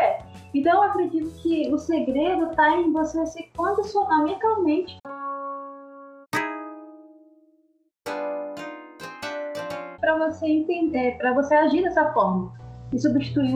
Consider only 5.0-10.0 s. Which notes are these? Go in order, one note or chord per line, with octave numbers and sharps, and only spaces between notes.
C#4 C#5
D#4 E4 G#4
G3 B3 D4 F4 G#4
D#4 F4
C4 G#4 C5 G5
D4 F4 G4 E5 F#5
F3 C4 D5
C4 C#4 F4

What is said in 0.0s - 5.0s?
é. Então eu acredito que o segredo está em você se condicionar mentalmente